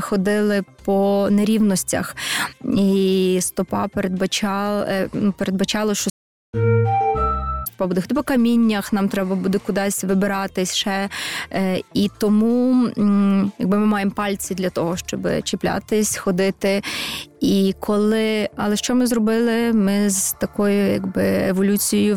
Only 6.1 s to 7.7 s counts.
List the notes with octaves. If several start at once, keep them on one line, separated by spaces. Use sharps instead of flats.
A2 A#4
G5
A4
C2 D#5 E6